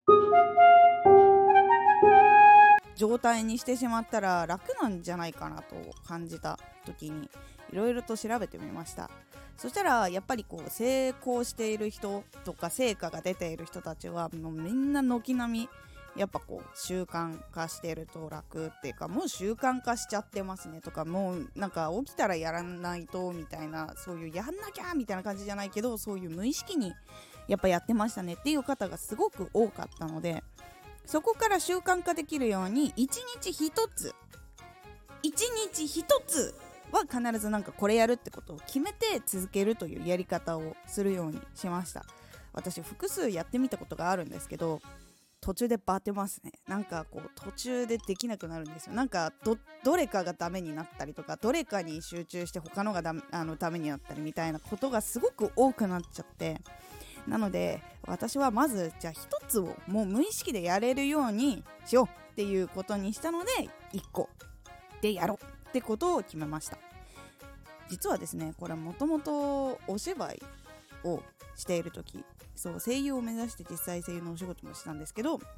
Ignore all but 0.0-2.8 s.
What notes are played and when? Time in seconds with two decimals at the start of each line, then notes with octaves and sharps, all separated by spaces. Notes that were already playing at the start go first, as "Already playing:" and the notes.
0.08 G#4 D#6
0.32 F5
0.57 F5
1.05 G4
1.48 G#5
1.54 G5
1.69 A#5
1.86 G#5
2.02 G#4 G#5
2.11 G5
2.21 G#5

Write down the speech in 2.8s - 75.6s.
状態にしてしまったら楽なんじゃないかなと感じた時にいろいろと調べてみました。そしたらやっぱりこう成功している人とか成果が出ている人たちはもうみんな軒並みやっぱこう習慣化してると楽っていうかもう習慣化しちゃってますねとかもうなんか起きたらやらないとみたいなそういうやんなきゃみたいな感じじゃないけどそういう無意識にやっぱやってましたねっていう方がすごく多かったので そこから習慣化できるように1日1つ 1 日1つ は必ずなんかこれやるってことを決めて続けるというやり方をするようにしました。私複数やってみたことがあるんですけど途中でバテますね。なんかこう途中でできなくなるんですよ。なんかどれかがダメになったりとかどれかに集中して他のがダメあのダメになったりみたいなことがすごく多くなっちゃって なので私はまずじゃあ1つをもう無意識でやれるようにしようっていうことにしたので 1個 でやろうってことを決めました。実はですねこれもともとお芝居をしている時そう声優を目指して実際声優のお仕事もしたんですけど